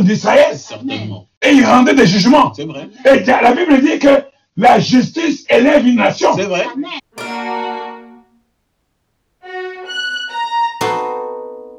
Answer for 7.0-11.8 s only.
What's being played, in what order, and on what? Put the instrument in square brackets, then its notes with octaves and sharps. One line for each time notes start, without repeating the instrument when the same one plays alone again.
[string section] A#3 F#4 [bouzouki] D4 A#4
[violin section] F#4
F#6
A#5
[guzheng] B3 C4 D#4 F#4 A4 C5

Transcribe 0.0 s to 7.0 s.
d'Israël Certainement. et ils rendaient des jugements. C'est vrai. Et la Bible dit que la justice élève une nation. C'est vrai.